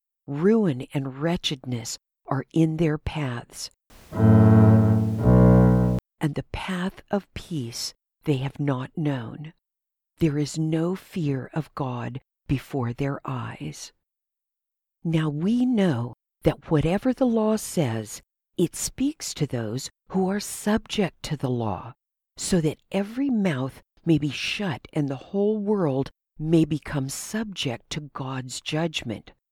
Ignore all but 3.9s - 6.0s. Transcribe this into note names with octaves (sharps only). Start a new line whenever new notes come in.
F#2 A2
B1